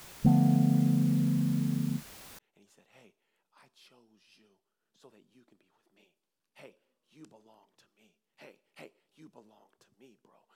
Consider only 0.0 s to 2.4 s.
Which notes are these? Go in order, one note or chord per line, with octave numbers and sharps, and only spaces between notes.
D3 F3 A3 B3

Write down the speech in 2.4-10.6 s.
And he said, Hey, I chose you so that you can be with me. Hey, you belong to me. Hey, hey, you belong to me, bro.